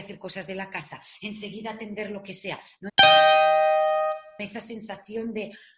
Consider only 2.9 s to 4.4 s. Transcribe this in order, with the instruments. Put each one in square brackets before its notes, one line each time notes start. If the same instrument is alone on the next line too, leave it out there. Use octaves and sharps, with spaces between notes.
[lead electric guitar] D#5 G5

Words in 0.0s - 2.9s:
hacer cosas de la casa, enseguida atender lo que sea. No